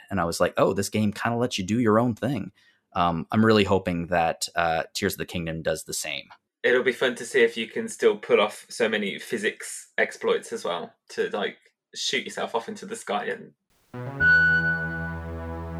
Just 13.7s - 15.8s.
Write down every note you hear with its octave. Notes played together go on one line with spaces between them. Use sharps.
B2
C#3
E2 E3 F#6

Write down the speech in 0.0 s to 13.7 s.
And I was like, oh, this game kind of lets you do your own thing. Um, I'm really hoping that uh, Tears of the Kingdom does the same. It'll be fun to see if you can still pull off so many physics exploits as well to like shoot yourself off into the sky and